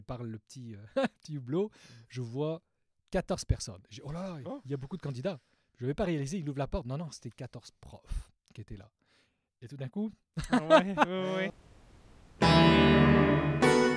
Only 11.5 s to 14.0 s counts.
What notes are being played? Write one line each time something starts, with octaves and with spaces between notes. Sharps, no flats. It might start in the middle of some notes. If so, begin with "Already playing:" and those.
D#2 D3 E3 G3 G#3 E4 G#4
B3 F#4 A4 A#4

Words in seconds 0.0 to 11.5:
Et par le petit, euh, petit hublot, je vois 14 personnes. J'ai oh là, Oh. il y a beaucoup de candidats. Je ne vais pas réaliser, il ouvre la porte. Non, non, c'était 14 profs qui étaient là. Et tout d'un coup, ouais, ouais, ouais.